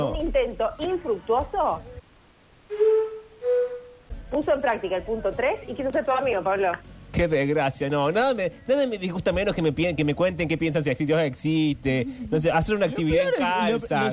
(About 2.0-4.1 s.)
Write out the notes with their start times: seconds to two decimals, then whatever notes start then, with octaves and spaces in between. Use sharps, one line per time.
2.70 G#4
2.80 A4
3.42 B4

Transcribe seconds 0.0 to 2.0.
en un intento infructuoso,